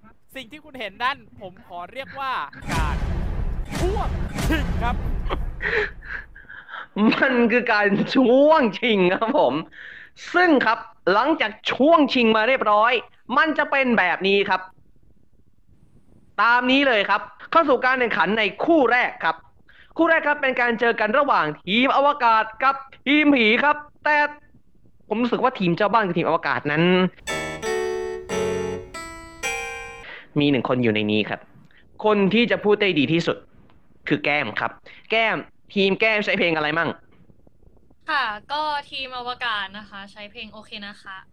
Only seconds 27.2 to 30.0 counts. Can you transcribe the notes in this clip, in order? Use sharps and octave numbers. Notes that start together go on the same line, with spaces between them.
D#2 E4 C#5 A5
A3 F#4
F#2 C#3 A3
E4
A#4 C5 G5 G#5 C6